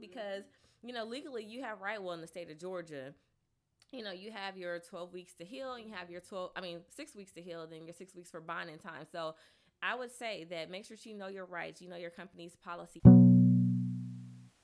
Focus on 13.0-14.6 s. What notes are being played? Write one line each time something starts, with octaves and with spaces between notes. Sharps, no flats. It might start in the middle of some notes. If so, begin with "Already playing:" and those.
B2 F#3 B3